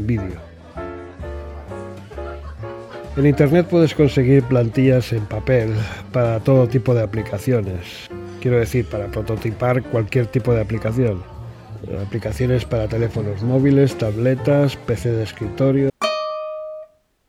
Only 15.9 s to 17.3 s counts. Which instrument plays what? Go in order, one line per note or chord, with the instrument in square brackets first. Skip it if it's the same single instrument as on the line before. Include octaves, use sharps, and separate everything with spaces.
[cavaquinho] D#5 D6